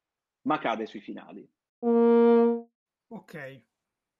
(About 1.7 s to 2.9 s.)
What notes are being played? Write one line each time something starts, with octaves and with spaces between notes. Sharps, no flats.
A#3